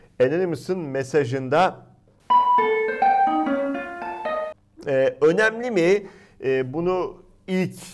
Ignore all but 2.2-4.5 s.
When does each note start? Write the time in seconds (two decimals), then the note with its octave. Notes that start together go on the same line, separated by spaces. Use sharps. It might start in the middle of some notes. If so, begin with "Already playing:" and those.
2.30 B5
2.58 A4
2.88 C5
3.02 G5
3.27 D#4
3.46 C#4
3.74 F4
4.02 A5
4.25 D#5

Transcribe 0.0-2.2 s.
Anonymous'ın mesajında